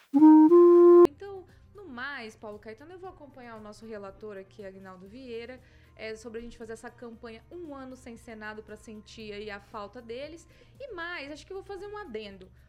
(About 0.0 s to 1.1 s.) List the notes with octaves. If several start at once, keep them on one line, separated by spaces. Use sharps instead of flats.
C#4
D#4
F4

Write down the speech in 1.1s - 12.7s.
Então, no mais, Paulo Caetano, eu vou acompanhar o nosso relator aqui, Agnaldo Vieira, é, sobre a gente fazer essa campanha um ano sem Senado para sentir aí a falta deles. E mais, acho que vou fazer um adendo.